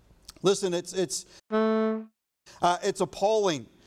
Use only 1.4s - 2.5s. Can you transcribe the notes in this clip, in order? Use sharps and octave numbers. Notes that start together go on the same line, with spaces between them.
A3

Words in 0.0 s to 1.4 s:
Listen, it's, it's,